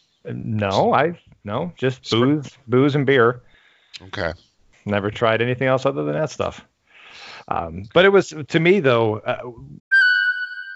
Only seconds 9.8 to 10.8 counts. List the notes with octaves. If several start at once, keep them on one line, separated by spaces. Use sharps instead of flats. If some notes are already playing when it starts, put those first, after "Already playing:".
G6
F#6